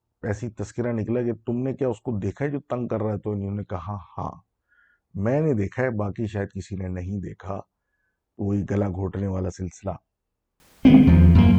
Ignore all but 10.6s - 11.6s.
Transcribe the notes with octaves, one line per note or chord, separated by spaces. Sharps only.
D#3 G#3 B3 C4
E2 F3
F#2 A#3